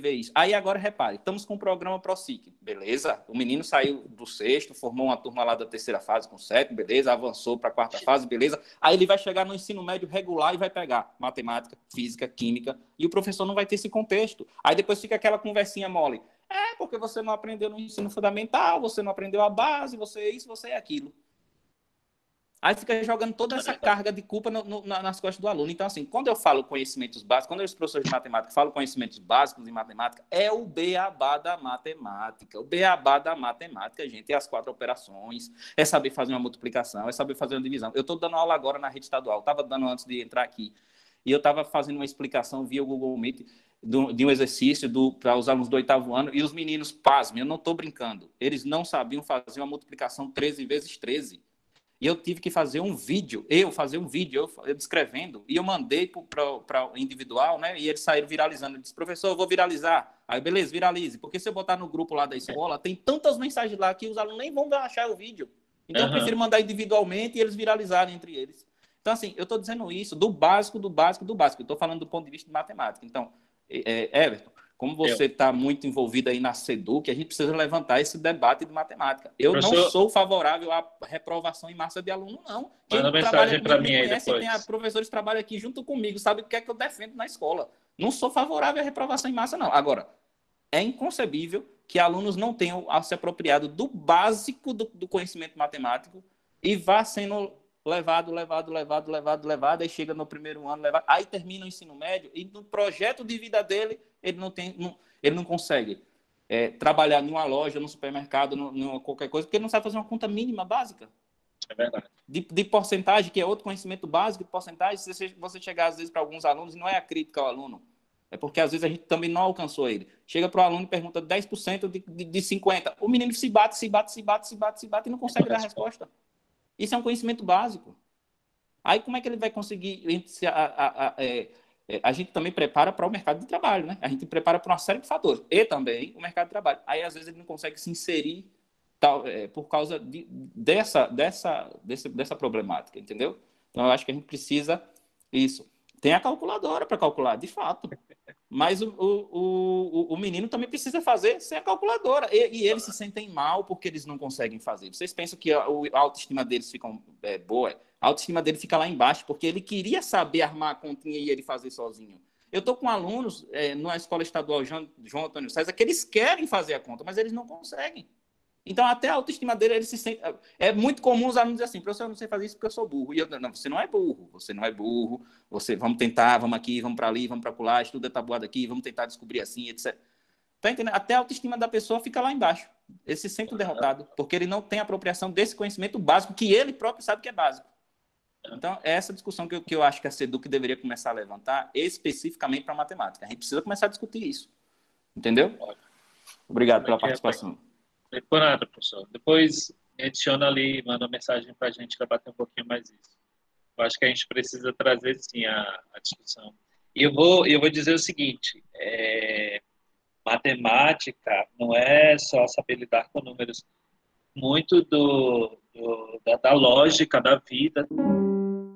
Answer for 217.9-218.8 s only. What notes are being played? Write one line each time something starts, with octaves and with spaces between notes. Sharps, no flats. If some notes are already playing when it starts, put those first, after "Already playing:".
D#3
C#4
G3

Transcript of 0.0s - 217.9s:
ver isso. Aí agora repare, estamos com o programa ProSIC, beleza? O menino saiu do sexto, formou uma turma lá da terceira fase com sete, beleza? Avançou para a quarta fase, beleza? Aí ele vai chegar no ensino médio regular e vai pegar matemática, física, química, e o professor não vai ter esse contexto. Aí depois fica aquela conversinha mole. É porque você não aprendeu no ensino fundamental, você não aprendeu a base, você é isso, você é aquilo. Aí fica jogando toda essa carga de culpa no, no, nas costas do aluno. Então, assim, quando eu falo conhecimentos básicos, quando os professores de matemática falam conhecimentos básicos de matemática, é o beabá da matemática. O beabá da matemática, gente, é as quatro operações, é saber fazer uma multiplicação, é saber fazer uma divisão. Eu estou dando aula agora na rede estadual, estava dando antes de entrar aqui, e eu estava fazendo uma explicação via Google Meet de um exercício para os alunos do oitavo ano, e os meninos, pasmem, eu não estou brincando, eles não sabiam fazer uma multiplicação 13 vezes 13. E eu tive que fazer um vídeo, eu fazer um vídeo, eu, eu descrevendo, e eu mandei para o individual, né? E eles saíram viralizando. Eu disse, professor, eu vou viralizar. Aí, beleza, viralize. Porque se eu botar no grupo lá da escola, tem tantas mensagens lá que os alunos nem vão achar o vídeo. Então, uhum. eu prefiro mandar individualmente e eles viralizarem entre eles. Então, assim, eu estou dizendo isso do básico, do básico, do básico. Eu estou falando do ponto de vista de matemática. Então, é, é Everton, como você está muito envolvido aí na SEDUC, a gente precisa levantar esse debate de matemática. Eu Professor... não sou favorável à reprovação em massa de aluno, não. Quem Manda mensagem para mim aí conhece, depois. Tem a, professores que trabalham aqui junto comigo, sabe o que é que eu defendo na escola. Não sou favorável à reprovação em massa, não. Agora, é inconcebível que alunos não tenham se apropriado do básico do, do conhecimento matemático e vá sendo levado, levado, levado, levado, levado, aí chega no primeiro ano, levado, aí termina o ensino médio e no projeto de vida dele ele não tem, não, ele não consegue é, trabalhar numa loja, num supermercado, numa qualquer coisa, porque ele não sabe fazer uma conta mínima básica. É verdade. De, de porcentagem, que é outro conhecimento básico de porcentagem, se você, você chegar às vezes para alguns alunos, não é a crítica ao aluno, é porque às vezes a gente também não alcançou ele. Chega para o aluno e pergunta 10% de, de, de 50%. O menino se bate, se bate, se bate, se bate, se bate e não consegue dar a resposta. Isso é um conhecimento básico. Aí como é que ele vai conseguir a, a, a, é, é, a gente também prepara para o mercado de trabalho, né? A gente prepara para uma série de fatores e também o mercado de trabalho. Aí às vezes ele não consegue se inserir tal, é, por causa de, dessa, dessa, dessa, dessa problemática, entendeu? Então eu acho que a gente precisa isso. Tem a calculadora para calcular, de fato. Mas o, o, o, o, menino também precisa fazer sem a calculadora. E, e, eles se sentem mal porque eles não conseguem fazer. Vocês pensam que a, a autoestima deles fica é, boa? A autoestima dele fica lá embaixo, porque ele queria saber armar a continha e ele fazer sozinho. Eu estou com alunos é, na escola estadual João, João Antônio César que eles querem fazer a conta, mas eles não conseguem. Então, até a autoestima dele, ele se sente. É muito comum os alunos dizer assim: professor, eu não sei fazer isso porque eu sou burro. E eu, não, você não é burro, você não é burro. Você, vamos tentar, vamos aqui, vamos para ali, vamos para lá, estuda tabuada aqui, vamos tentar descobrir assim, etc. Tá entendendo? Até a autoestima da pessoa fica lá embaixo. Ele se sente derrotado, porque ele não tem apropriação desse conhecimento básico que ele próprio sabe que é básico. Então, é essa discussão que eu, que eu acho que a SEDUC deveria começar a levantar, especificamente para matemática. A gente precisa começar a discutir isso. Entendeu? Obrigado pela participação. Por nada, professor. Depois adiciona ali, manda uma mensagem para a gente debater um pouquinho mais isso. Eu acho que a gente precisa trazer, sim, a, a discussão. E eu vou, eu vou dizer o seguinte, é, matemática não é só saber lidar com números. Muito do, do da, da, lógica da vida